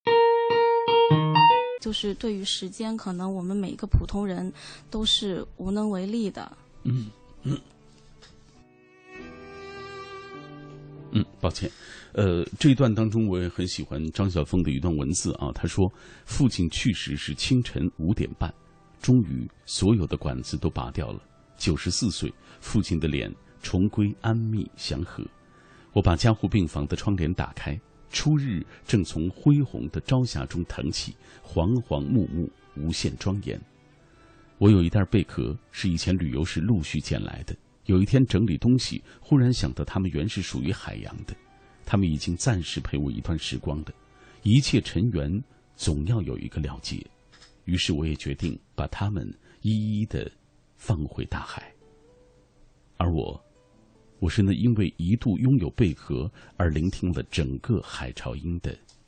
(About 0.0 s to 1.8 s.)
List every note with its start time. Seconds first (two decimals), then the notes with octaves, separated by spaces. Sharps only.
0.07 A#4
0.50 A#4
0.88 A#4
1.11 D#3
1.35 A#5
1.50 B4